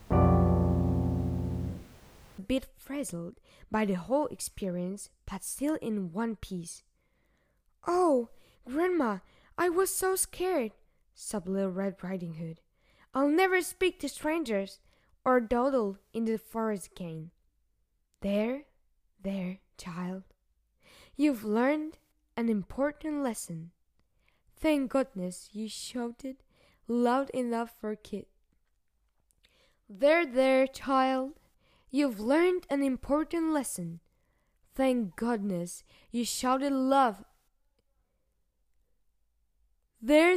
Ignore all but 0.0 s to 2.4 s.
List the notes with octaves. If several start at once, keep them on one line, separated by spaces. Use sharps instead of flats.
B1 F2 B3 F#4 G4 D5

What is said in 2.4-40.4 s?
bit frazzled by the whole experience, but still in one piece. Oh, Grandma, I was so scared, sobbed Little Red Riding Hood. I'll never speak to strangers or dawdle in the forest again. There, there, child. You've learned an important lesson. Thank goodness you shouted loud enough for Kit. There, there, child. You've learned an important lesson. Thank goodness you shouted love there,